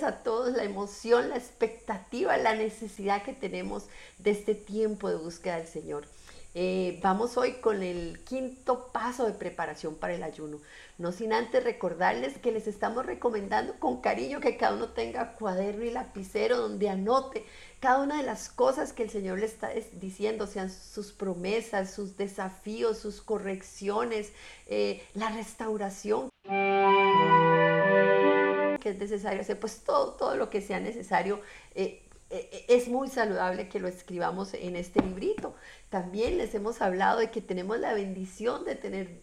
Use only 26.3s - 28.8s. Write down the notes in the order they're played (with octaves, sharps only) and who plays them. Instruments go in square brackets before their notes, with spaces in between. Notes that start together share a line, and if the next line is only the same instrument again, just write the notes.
[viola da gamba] G3 [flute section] G5
[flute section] B5
[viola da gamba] E3 [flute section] B4
[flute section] D5
[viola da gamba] G3 [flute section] B4
[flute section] D4
D4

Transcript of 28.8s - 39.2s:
que es necesario hacer, pues todo, todo lo que sea necesario. Eh, es muy saludable que lo escribamos en este librito. También les hemos hablado de que tenemos la bendición de tener